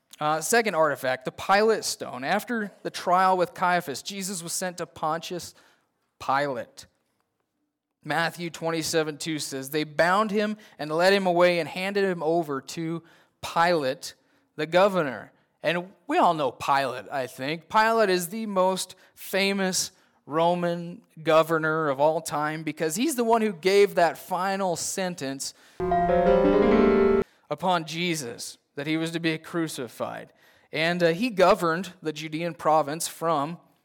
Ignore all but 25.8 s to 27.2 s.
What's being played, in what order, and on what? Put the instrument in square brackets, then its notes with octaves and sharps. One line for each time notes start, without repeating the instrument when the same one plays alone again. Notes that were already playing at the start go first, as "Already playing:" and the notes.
Already playing: [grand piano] F3 [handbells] F#4
[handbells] F5
[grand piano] F#3 [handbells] C5
[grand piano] G3 [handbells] C5
[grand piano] G3 [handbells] D4
[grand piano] G#3
[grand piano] A#3 [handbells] B3
[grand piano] A3
[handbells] G4
G4